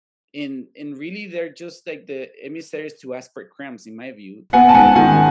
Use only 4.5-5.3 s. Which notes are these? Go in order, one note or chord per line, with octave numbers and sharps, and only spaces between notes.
B3 F#5 G#5
A5
G#2 F#5 G#5
D#3 F#5 G#5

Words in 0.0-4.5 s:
and and really they're just like the emissaries to ask for crumbs in my view